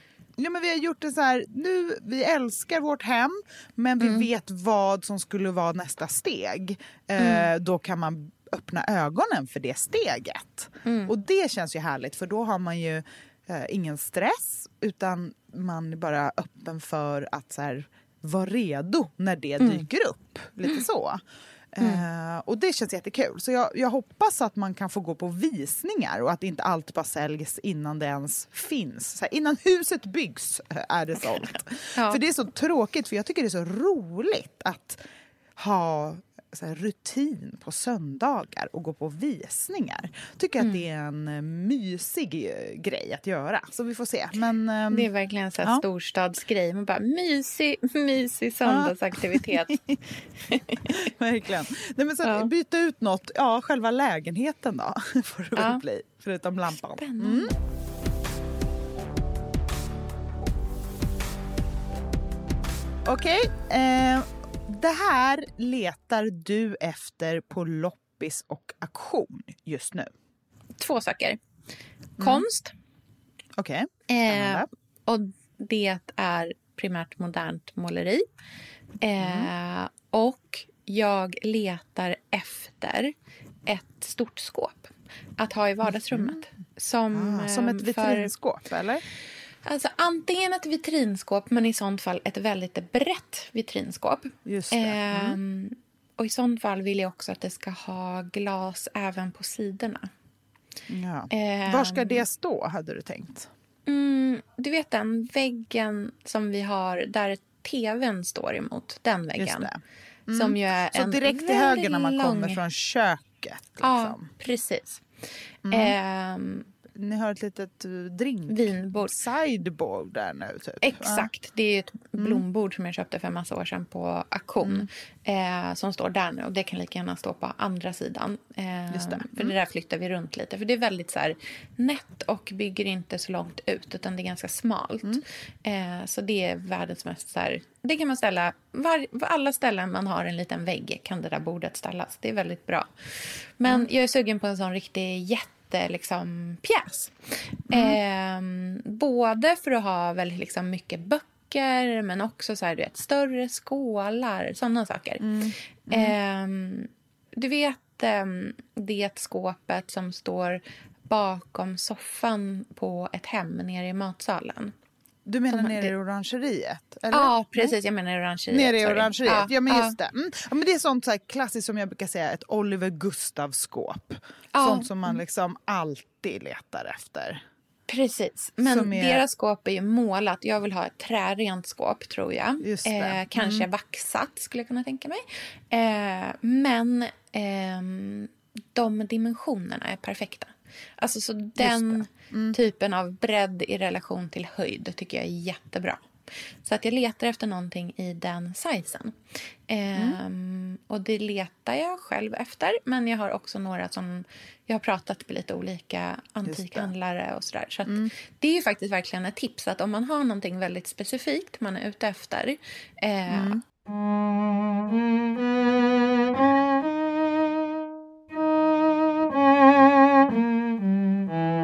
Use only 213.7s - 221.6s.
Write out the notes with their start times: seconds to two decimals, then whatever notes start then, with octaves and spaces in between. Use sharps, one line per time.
213.90 G#3
214.89 A#3
215.38 B3
216.37 C#4
216.86 D#4
218.34 D#4
219.33 C#4
220.32 A#3
220.82 G3
221.30 E3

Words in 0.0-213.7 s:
Ja, men vi har gjort det så här, nu, vi älskar vårt hem men Mm. vi vet vad som skulle vara nästa steg. Mm. Eh, då kan man öppna ögonen för det steget. Mm. Och det känns ju härligt för då har man ju eh, ingen stress utan man är bara öppen för att så här, vara redo när det Mm. dyker upp. Lite så. Eh, och det känns jättekul. Så jag, jag hoppas att man kan få gå på visningar och att inte allt bara säljs innan det ens finns. Så här, innan huset byggs eh, är det sålt. Ja. För det är så tråkigt, för jag tycker det är så roligt att ha här, rutin på söndagar och gå på visningar. Tycker Mm. att det är en eh, mysig eh, grej att göra. Så vi får se. Men, ehm, Det är verkligen en sån här Ja. storstadsgrej. Man bara mysig, mysig söndagsaktivitet. Verkligen. Nej, men så Ja. Byta ut något. Ja, själva lägenheten då. Får det väl bli. Förutom lampan. Spännande. Okej. Eh, det här letar du efter på loppis och auktion just nu. Två saker. Konst. Okej. Eh, Spännande. och det är primärt modernt måleri. Eh, och jag letar efter ett stort skåp att ha i vardagsrummet. Som, Ah, som eh, ett för- vitrinskåp, eller? Alltså antingen ett vitrinskåp men i sånt fall ett väldigt brett vitrinskåp. Just det. Mm. Ehm, och i sånt fall vill jag också att det ska ha glas även på sidorna. Ja. Ehm. Var ska det stå, hade du tänkt? Mm, du vet den väggen som vi har där tvn står emot. Den väggen. Just det. Som ju är Så direkt till höger när man kommer lång- från köket. Ja, Liksom. precis. Mm. Ehm, Ni har ett litet eh, drink... vinbord. Sideboard där nu, typ. Exakt. Det är ett Mm. blombord som jag köpte för en massa år sedan på auktion. Eh, som står där nu. Och det kan lika gärna stå på andra sidan. Eh, Just det. För det där flyttar vi runt lite. För det är väldigt så här nätt och bygger inte så långt ut. Utan det är ganska smalt. Mm. Eh, så det är världens mest så här. Det kan man ställa. Var, alla ställen man har en liten vägg kan det där bordet ställas. Det är väldigt bra. Men Mm. jag är sugen på en sån riktig jätte liksom, pjäs. Mm. Eh, både för att ha väldigt liksom, mycket böcker men också så här, du vet, större skålar, sådana saker. Mm. Eh, du vet eh, det skåpet som står bakom soffan på ett hem nere i matsalen? Du menar nere i orangeriet? Eller? Ja, precis. Jag menar orangeriet. Nere i orangeriet, ja, men ja. just det. Mm. Ja, men det är sånt så här klassiskt som jag brukar säga, ett Oliver Gustav-skåp. Ja. Sånt som man liksom alltid letar efter. Precis, men är- deras skåp är ju målat. Jag vill ha ett trärent skåp tror jag. Mm. Eh, kanske vaxat skulle jag kunna tänka mig. Eh, men ehm, de dimensionerna är perfekta. Alltså så den Mm. typen av bredd i relation till höjd tycker jag är jättebra. Så att jag letar efter någonting i den sizen. Ehm, Mm. Och det letar jag själv efter. Men jag har också några som jag har pratat med lite olika antikhandlare och sådär. Så att det är ju faktiskt verkligen ett tips att om man har någonting väldigt specifikt man är ute efter. Eh,